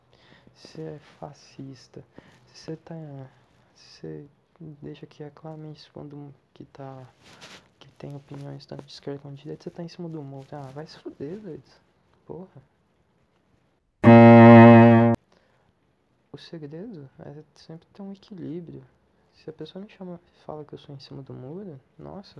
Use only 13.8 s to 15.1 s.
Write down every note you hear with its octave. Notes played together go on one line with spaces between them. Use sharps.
A#2